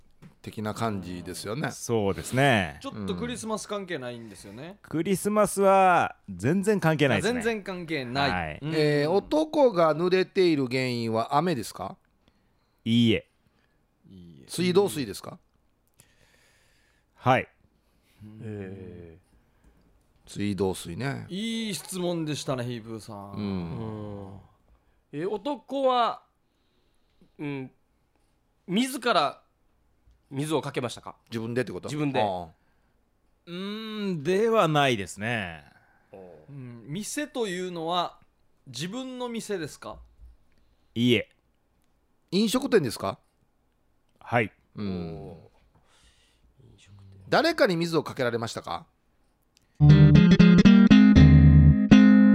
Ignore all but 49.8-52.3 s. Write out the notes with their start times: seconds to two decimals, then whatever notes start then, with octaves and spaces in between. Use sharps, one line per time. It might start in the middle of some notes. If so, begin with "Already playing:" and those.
Already playing: D#2 D3
49.89 D#3 G3
50.15 F3 G#3
50.31 G3
50.39 F3 G#3
50.58 G#3
50.65 G3 A#3
50.91 G#3 C4
51.16 D#2 D3 G#3 C4
51.91 G#3 C4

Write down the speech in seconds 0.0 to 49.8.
的な感じですよね。うそうですね。ちょっとクリスマス関係ないんですよね、クリスマスは全然関係ないですね。全然関係ない、はい。うん。えー男が濡れている原因は雨ですか？いいえ。水道水ですか？はい。え水道水ね。いい質問でしたねヒープーさん、うん。ーうん。えー男はうん自ら水をかけましたか？自分でってこと？自分で。あうーんではないですね。う。ん店というのは自分の店ですか？いいえ。ー飲食店ですか？はい。うん。誰かに水をかけられましたか？